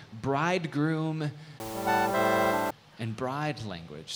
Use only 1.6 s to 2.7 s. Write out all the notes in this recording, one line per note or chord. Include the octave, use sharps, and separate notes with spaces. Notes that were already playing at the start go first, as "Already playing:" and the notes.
Already playing: A2
G3
F#5 A5
A2 C5 E5
D4